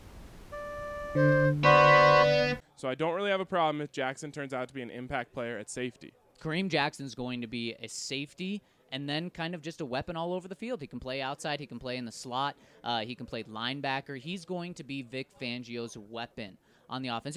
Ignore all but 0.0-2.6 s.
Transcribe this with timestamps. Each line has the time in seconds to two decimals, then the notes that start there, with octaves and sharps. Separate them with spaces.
0.52 D5
1.15 D3 C5
1.64 B3 F#4 C5 D5 B5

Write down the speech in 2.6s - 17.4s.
So I don't really have a problem if Jackson turns out to be an impact player at safety. Kareem Jackson's going to be a safety and then kind of just a weapon all over the field. He can play outside, he can play in the slot, uh, he can play linebacker. He's going to be Vic Fangio's weapon on the offense.